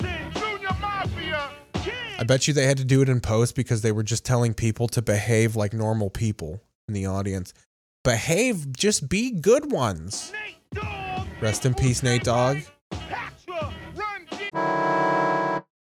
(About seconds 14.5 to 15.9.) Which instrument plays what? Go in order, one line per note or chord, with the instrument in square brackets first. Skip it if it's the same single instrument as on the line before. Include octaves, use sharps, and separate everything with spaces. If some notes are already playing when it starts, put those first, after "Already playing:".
[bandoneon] D3 D#3 F#3 E4